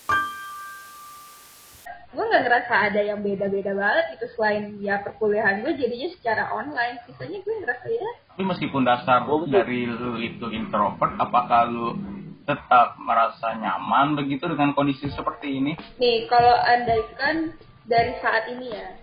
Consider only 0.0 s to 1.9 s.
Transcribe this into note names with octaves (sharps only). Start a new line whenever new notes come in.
D6 G6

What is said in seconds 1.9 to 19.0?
gue nggak ngerasa ada yang beda-beda banget gitu selain ya perkuliahan gue jadinya secara online. Sisanya gue ngerasa ya Tapi meskipun dasar Oh, dari lu itu introvert, apakah lu tetap merasa nyaman begitu dengan kondisi seperti ini? Nih, kalau andaikan dari saat ini ya,